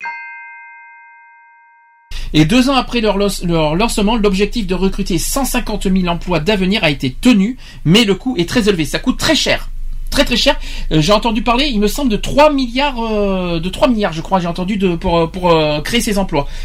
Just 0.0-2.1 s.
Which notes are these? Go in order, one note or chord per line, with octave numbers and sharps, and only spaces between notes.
A#5 G6 C7 D#7